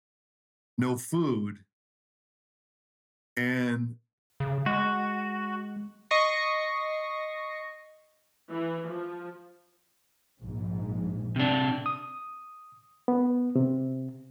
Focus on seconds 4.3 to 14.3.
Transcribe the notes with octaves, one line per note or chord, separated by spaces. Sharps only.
C#3
G#3 F#4
D#5 C#6 A#6 C7
E3
F3
A#1 G#2
C3 D4
D#6
B3
C3